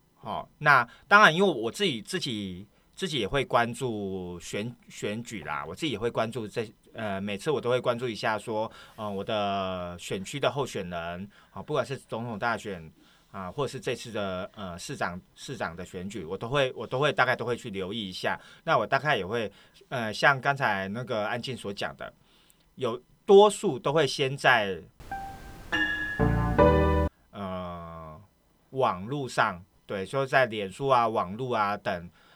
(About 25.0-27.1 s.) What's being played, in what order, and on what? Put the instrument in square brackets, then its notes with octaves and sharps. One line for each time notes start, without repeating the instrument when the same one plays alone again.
[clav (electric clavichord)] G5
[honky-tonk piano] G#6 A6 F7
[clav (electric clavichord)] A#1 [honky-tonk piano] D3
[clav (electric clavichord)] D#2 G3 [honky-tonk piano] B4 D5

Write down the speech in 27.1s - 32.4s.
呃网络上，对，就是在脸书啊、网络啊等